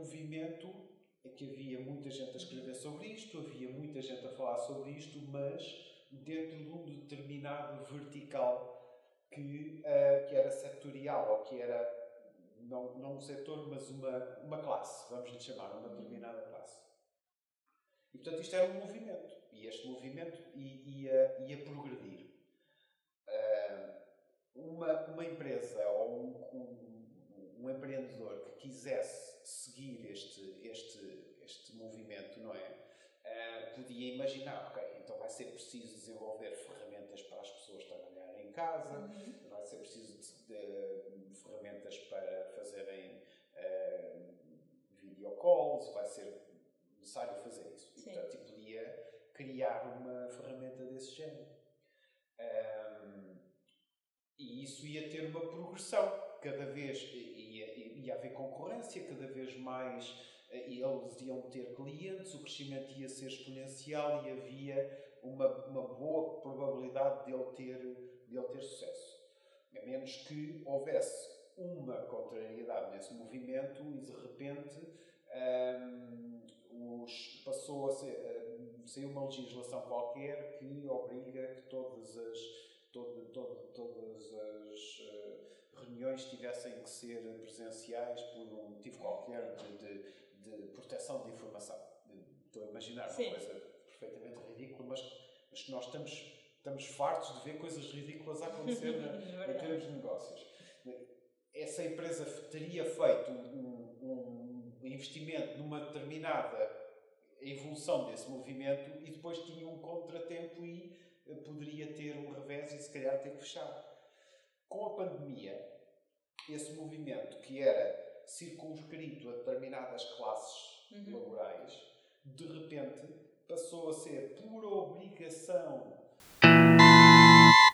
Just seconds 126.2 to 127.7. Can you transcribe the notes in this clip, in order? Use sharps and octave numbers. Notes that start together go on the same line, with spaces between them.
A#2 E3
A5 B5 C6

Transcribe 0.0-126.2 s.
movimento em que havia muita gente a escrever sobre isto, havia muita gente a falar sobre isto, mas dentro de um determinado vertical que, uh, que era setorial, ou que era não, não um setor, mas uma, uma classe, vamos lhe chamar, uma determinada classe. E portanto isto era um movimento, e este movimento ia, ia progredir. Uh, uma, uma empresa ou um, um um empreendedor que quisesse seguir este, este, este movimento, não é? Uh, podia imaginar, ok, então vai ser preciso desenvolver ferramentas para as pessoas trabalharem em casa, uhum. vai ser preciso de, de, ferramentas para fazerem uh, video calls, vai ser necessário fazer isso. Sim. E, portanto, podia criar uma ferramenta desse género. Um, E isso ia ter uma progressão. Cada vez ia, ia haver concorrência, cada vez mais eh, eles iam ter clientes, o crescimento ia ser exponencial e havia uma, uma boa probabilidade de ele, ter, de ele ter sucesso. A menos que houvesse uma contrariedade nesse movimento e de repente um, os, passou a ser, um, saiu uma legislação qualquer que obriga que todas as todo, todo, todas as uh, reuniões tivessem que ser presenciais por um motivo qualquer de, de, de proteção de informação. Estou a imaginar Sim. uma coisa perfeitamente ridícula, mas, mas que nós estamos, estamos fartos de ver coisas ridículas a acontecer na, em termos de negócios. Essa empresa teria feito um, um investimento numa determinada evolução desse movimento e depois tinha um contratempo e poderia ter um revés e se calhar ter que fechar. Com a pandemia, esse movimento que era circunscrito a determinadas classes uhum. laborais, de repente passou a ser por obrigação